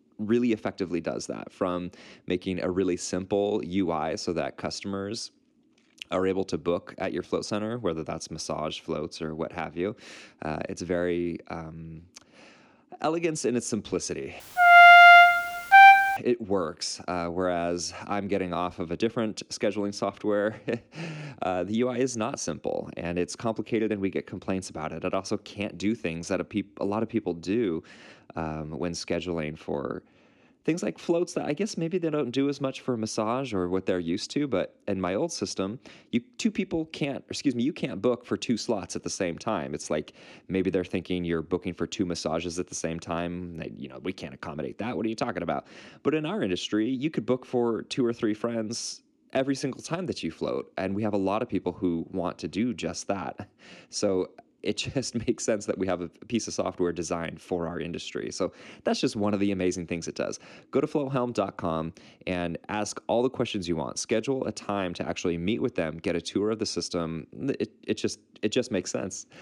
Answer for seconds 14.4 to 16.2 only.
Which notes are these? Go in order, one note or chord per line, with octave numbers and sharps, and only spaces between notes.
F5
G5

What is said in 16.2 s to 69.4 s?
It works. Uh, whereas I'm getting off of a different scheduling software. uh, the UI is not simple and it's complicated, and we get complaints about it. It also can't do things that a, a lot of people do um, when scheduling for things like floats that I guess maybe they don't do as much for a massage or what they're used to. But in my old system, you two people can't, excuse me, you can't book for two slots at the same time. It's like maybe they're thinking you're booking for two massages at the same time. You know, we can't accommodate that. What are you talking about? But in our industry, you could book for two or three friends every single time that you float. And we have a lot of people who want to do just that. So it just makes sense that we have a piece of software designed for our industry. So that's just one of the amazing things it does. Go to floathelm.com and ask all the questions you want. Schedule a time to actually meet with them, get a tour of the system. It, it just it just makes sense.